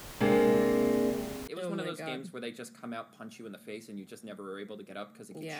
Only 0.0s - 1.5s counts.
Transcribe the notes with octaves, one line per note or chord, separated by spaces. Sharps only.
C3 G#3 A#3 D4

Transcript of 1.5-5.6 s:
it was Oh one of those God. games where they just come out, punch you in the face, and you just never were able to get up because they keep Yeah.